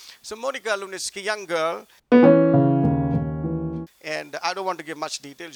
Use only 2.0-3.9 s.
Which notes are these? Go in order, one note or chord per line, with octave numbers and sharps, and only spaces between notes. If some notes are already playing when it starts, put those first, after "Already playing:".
B3
E3 C#4
C#3
D#2
D#2
E3